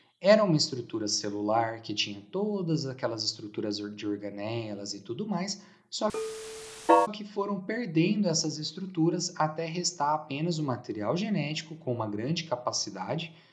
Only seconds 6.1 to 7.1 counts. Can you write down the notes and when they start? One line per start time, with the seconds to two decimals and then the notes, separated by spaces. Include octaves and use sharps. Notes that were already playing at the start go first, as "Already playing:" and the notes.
6.14 A4
6.89 E4 B4 D5 F5 A#5 C#6